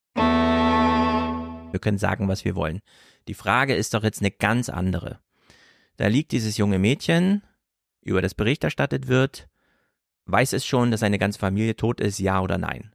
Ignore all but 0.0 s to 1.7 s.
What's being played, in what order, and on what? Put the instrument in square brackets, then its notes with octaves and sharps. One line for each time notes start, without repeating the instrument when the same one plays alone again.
[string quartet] E2 A3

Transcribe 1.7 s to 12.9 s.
Wir können sagen, was wir wollen. Die Frage ist doch jetzt eine ganz andere. Da liegt dieses junge Mädchen, über das Bericht erstattet wird, weiß es schon, dass seine ganze Familie tot ist, ja oder nein.